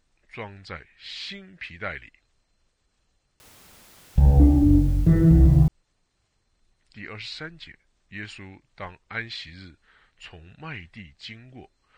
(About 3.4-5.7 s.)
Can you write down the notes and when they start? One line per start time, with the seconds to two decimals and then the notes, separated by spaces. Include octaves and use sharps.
4.18 C#2
4.40 D4
4.62 F#1
5.06 E3
5.30 C2
5.45 D#2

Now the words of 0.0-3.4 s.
装在新皮袋里。